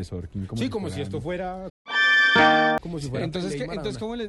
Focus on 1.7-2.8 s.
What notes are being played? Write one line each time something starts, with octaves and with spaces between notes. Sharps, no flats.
D6 G6 A6
D#3 A#3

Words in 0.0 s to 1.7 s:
Sorkin. Como sí, si como si esto fuera,